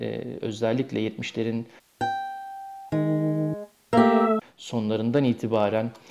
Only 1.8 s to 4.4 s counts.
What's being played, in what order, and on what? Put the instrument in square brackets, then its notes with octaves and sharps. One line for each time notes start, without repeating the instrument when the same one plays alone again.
[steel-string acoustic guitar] G5
[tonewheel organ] D#3 [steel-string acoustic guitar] G#3
[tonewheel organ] A3 E5 [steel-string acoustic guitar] A#3 G4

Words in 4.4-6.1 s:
sonlarından itibaren